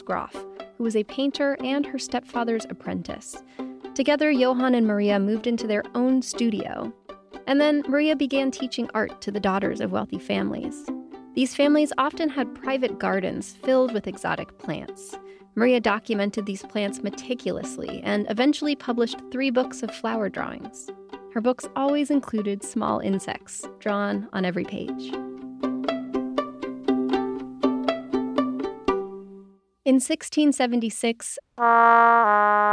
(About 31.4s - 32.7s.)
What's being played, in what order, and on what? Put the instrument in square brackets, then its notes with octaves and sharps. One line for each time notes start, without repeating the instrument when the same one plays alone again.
[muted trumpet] A#3
G#3